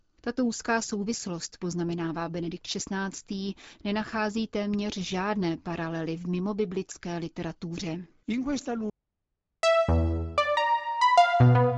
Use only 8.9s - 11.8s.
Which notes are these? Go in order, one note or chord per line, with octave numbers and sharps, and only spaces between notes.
E5
E2
D5
A#5
B5
F5
B2
B3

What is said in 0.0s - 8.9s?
Tato úzká souvislost, poznamenává Benedikt XVI., nenachází téměř žádné paralely v mimobiblické literatuře.